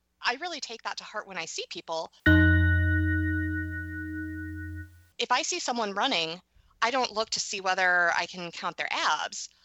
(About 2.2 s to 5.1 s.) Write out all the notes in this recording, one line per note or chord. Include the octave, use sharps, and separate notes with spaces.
F2 D#4 F#6 A#6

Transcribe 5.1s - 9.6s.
If I see someone running, I don't look to see whether I can count their abs.